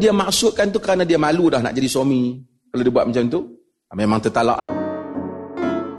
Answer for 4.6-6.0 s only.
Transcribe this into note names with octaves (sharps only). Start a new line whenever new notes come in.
F#2 C#3 F#3 A3 D4 D#4
F#2 C#3 F#3 A3 D4
F4
F#2 C#3 F#3 A3 D4 E4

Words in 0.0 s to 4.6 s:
dia maksudkan tu kerana dia malu dah nak jadi suami, kalau dia buat macam tu, memang tertalak